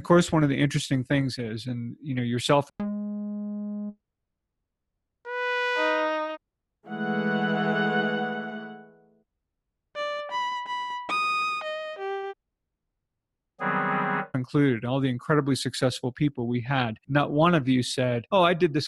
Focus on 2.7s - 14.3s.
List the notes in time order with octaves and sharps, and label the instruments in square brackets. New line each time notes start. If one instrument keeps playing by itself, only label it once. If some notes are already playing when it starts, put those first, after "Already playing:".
[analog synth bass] G#3
[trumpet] B4
[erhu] D#4
[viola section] E3 G#3 A3 F#5
[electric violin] D5
B5
B5
D#6
D#5
G4
[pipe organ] D#3 F#3 G3 B3 C4 G#4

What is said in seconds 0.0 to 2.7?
course one of the interesting things is and you know yourself